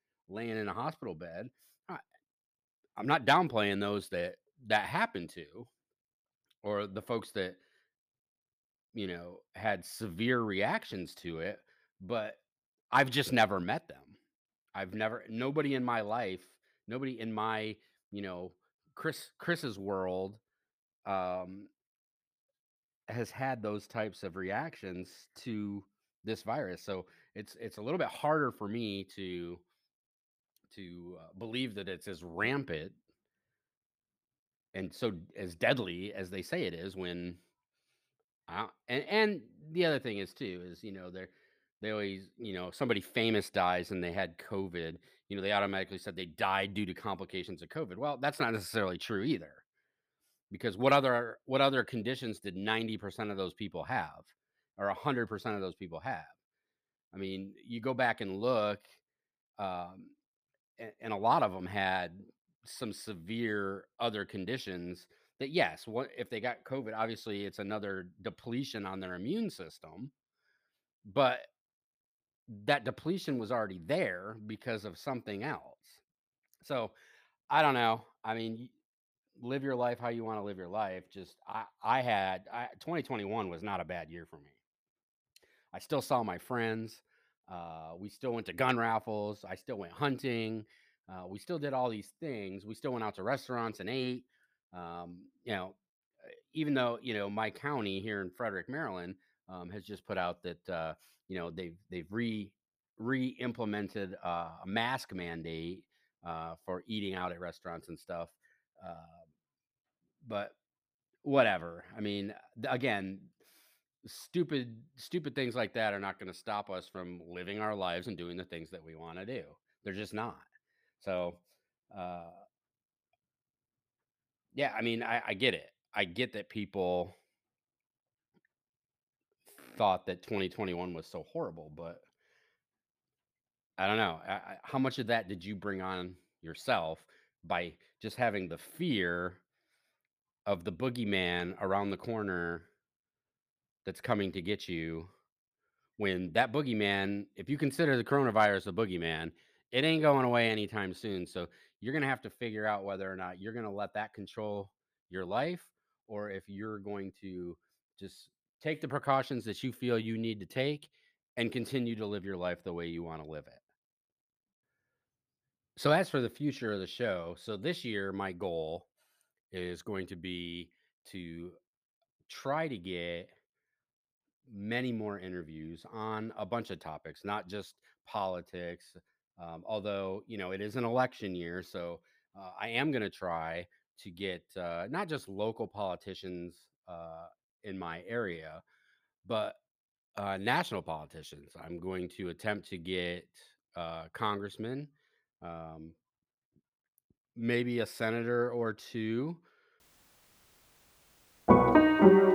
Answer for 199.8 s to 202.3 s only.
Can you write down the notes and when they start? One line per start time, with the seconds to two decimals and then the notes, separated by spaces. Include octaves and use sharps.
201.48 C2 B2 F#3 B4 C#6
201.75 D#4
201.99 F#3 G3 D#4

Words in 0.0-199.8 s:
laying in a hospital bed. I, I'm not downplaying those that that happened to or the folks that you know had severe reactions to it, but I've just never met them. I've never nobody in my life, nobody in my, you know, Chris Chris's world um has had those types of reactions to this virus. So it's it's a little bit harder for me to to uh, believe that it's as rampant and so as deadly as they say it is when uh, and and the other thing is too is you know they're they always you know somebody famous dies and they had covid you know they automatically said they died due to complications of covid. Well that's not necessarily true either because what other what other conditions did 90% of those people have or 100% of those people have? I mean you go back and look um, and, and a lot of them had some severe other conditions that yes what if they got covid obviously it's another depletion on their immune system but that depletion was already there because of something else so i don't know i mean live your life how you want to live your life just i i had I, 2021 was not a bad year for me i still saw my friends uh, we still went to gun raffles i still went hunting uh, we still did all these things. We still went out to restaurants and ate. Um, you know, even though you know my county here in Frederick, Maryland, um, has just put out that uh, you know they've they've re re-implemented uh, a mask mandate uh, for eating out at restaurants and stuff. Uh, but whatever. I mean, again, stupid stupid things like that are not going to stop us from living our lives and doing the things that we want to do. They're just not. So Uh, yeah, I mean, I, I get it. I get that people thought that 2021 was so horrible, but I don't know. I, I, how much of that did you bring on yourself by just having the fear of the boogeyman around the corner that's coming to get you? When that boogeyman, if you consider the coronavirus a boogeyman, it ain't going away anytime soon. So you're going to have to figure out whether or not you're going to let that control your life or if you're going to just take the precautions that you feel you need to take and continue to live your life the way you want to live it. So as for the future of the show, so this year my goal is going to be to try to get many more interviews on a bunch of topics, not just politics. Um, although you know it is an election year, so uh, I am going to try to get uh, not just local politicians uh, in my area, but uh, national politicians. I'm going to attempt to get uh, congressmen, um, maybe a senator or two,